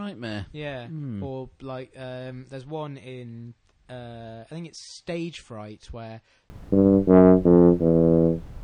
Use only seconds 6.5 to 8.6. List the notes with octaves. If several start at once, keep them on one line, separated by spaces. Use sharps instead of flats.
G2
F#2
F2
E2